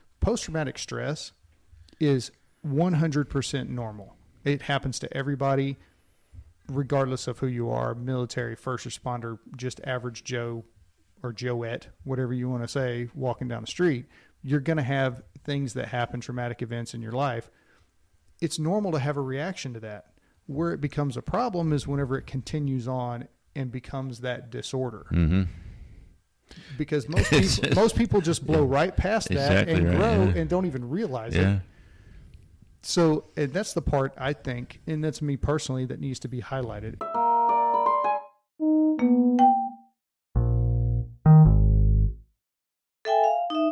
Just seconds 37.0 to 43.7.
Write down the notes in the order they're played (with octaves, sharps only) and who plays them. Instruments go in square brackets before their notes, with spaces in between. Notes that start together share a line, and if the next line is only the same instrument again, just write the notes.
[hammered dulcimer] E5
A#3
D5
B5
C6
G#5
[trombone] D#4
[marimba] A#3 [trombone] B3
[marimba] G5
[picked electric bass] A#1
D#3
G#1
[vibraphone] A4 E5 G5 G#5
F5
D#4 E5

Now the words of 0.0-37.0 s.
post traumatic stress is 100% normal. It happens to everybody regardless of who you are, military, first responder, just average Joe or Joette, whatever you want to say, walking down the street, you're going to have things that happen, traumatic events in your life. It's normal to have a reaction to that. Where it becomes a problem is whenever it continues on and becomes that disorder. Mm-hmm. Because most people, most people just blow right past that exactly and right, grow yeah. and don't even realize yeah. it. So and that's the part I think, and that's me personally, that needs to be highlighted.